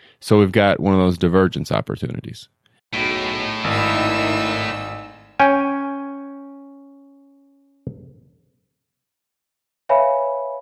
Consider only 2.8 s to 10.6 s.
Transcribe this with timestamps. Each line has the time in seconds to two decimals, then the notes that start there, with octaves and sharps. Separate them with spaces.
2.94 B1 A2 D#4 G#4
3.64 G#1 D#3 D#4 E4 E6
5.39 C#4 G5 G#5
9.89 B4 C#5 E5 F5 G#5 B5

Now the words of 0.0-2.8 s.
So we've got one of those divergence opportunities.